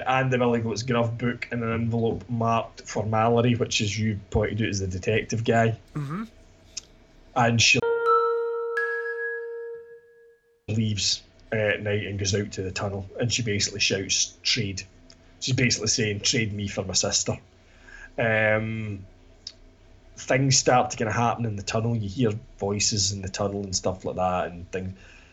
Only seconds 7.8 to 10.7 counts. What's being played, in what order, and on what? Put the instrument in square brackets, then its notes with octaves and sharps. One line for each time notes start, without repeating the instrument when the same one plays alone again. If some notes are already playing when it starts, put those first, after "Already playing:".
[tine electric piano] A#4
[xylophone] E6
G#6